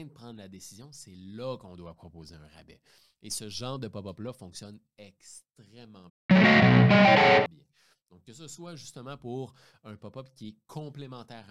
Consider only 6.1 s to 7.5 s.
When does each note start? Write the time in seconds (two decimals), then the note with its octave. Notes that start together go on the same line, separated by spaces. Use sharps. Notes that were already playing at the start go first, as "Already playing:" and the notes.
6.31 F#3 A3
6.43 A3 F#4 D#5 F5
6.62 B2 F#3
6.90 G3 D#5
7.05 C#5 G5
7.17 G#4 A4 C#5 F#5 A5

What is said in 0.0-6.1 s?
de prendre la décision, c'est là qu'on doit proposer un rabais. Et ce genre de pop-up-là fonctionne extrêmement